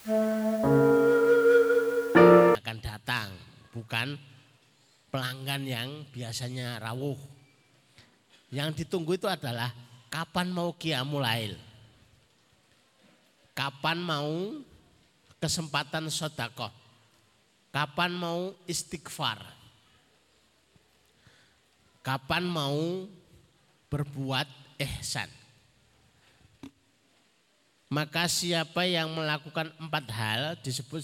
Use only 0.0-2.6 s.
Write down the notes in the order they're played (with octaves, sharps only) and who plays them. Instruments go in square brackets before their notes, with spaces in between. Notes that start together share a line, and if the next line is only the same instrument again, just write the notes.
[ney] A3
[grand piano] C#3 [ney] A#4
[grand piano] F3 A#4 D5 [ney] A4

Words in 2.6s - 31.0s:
akan datang. Bukan pelanggan yang biasanya rawuh. Yang ditunggu itu adalah kapan mau kiamulail. Kapan mau kesempatan sodakoh. Kapan mau istighfar. Kapan mau berbuat ihsan. Maka siapa yang melakukan empat hal disebut